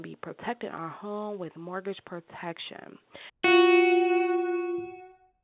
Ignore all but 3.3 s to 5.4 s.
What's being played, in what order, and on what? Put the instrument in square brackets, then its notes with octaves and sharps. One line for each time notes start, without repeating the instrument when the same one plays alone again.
[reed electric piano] F4 [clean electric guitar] F#4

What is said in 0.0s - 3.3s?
be protecting our home with mortgage protection.